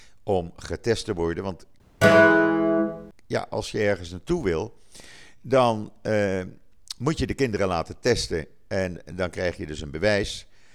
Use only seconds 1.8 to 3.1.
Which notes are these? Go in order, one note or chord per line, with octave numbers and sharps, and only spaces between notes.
E3 G#3